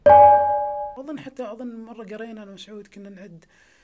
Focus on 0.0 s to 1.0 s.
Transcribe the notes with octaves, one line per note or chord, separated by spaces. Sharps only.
D5 G#5